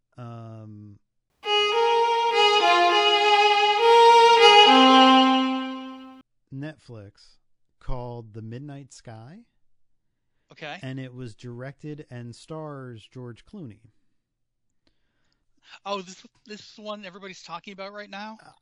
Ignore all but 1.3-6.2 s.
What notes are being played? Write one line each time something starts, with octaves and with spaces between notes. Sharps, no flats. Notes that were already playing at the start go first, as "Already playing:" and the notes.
G#4
A#4
G#4
F4
G#4
A#4
G#4
C4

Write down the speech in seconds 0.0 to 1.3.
um,